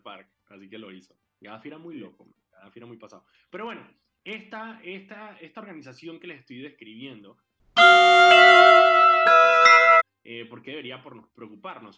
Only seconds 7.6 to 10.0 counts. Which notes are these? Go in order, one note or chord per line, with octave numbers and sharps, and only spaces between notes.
F#4 F5 D#6 F6 G7
E5 F#7
B4 F6 G#6
E6 B6 C7